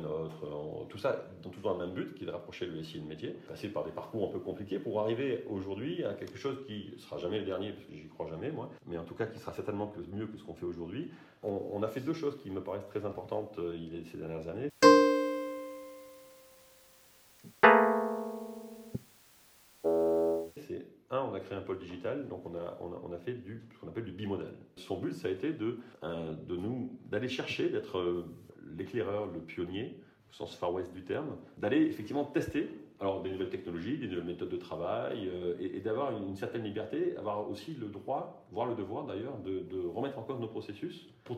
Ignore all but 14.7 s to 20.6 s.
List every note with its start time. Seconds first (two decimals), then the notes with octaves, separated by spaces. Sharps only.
14.83 D4 A#4 C5 C6
17.63 A3 A#3 G#4 B4 A5 A#5
19.84 E2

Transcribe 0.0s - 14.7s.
autre, tout ça dans toujours le même but, qui est de rapprocher le SI et le métier, passer par des parcours un peu compliqués pour arriver aujourd'hui à quelque chose qui sera jamais le dernier, parce que j'y crois jamais moi, mais en tout cas qui sera certainement mieux que ce qu'on fait aujourd'hui. On, a fait deux choses qui me paraissent très importantes euh, ces dernières années.